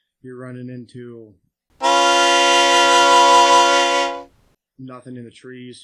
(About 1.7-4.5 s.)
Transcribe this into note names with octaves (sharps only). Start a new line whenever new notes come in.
C#4 F4 B4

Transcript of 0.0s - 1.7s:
you're running into